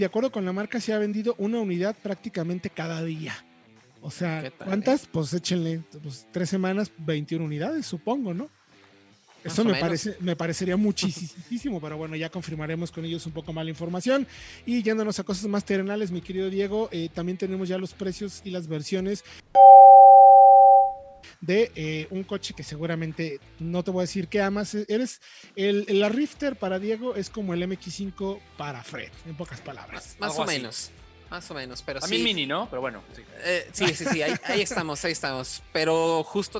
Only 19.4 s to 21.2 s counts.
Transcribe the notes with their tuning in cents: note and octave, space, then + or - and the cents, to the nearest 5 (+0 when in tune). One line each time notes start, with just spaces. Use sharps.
C#5 +0 G5 +0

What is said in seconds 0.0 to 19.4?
de acuerdo con la marca se ha vendido una unidad prácticamente cada día. O sea, ¿Qué tal, ¿cuántas? Pues échenle pues, tres semanas, 21 unidades, supongo, ¿no? Más Eso me, menos. parece, me parecería muchísimo, pero bueno, ya confirmaremos con ellos un poco más la información. Y yéndonos a cosas más terrenales, mi querido Diego, eh, también tenemos ya los precios y las versiones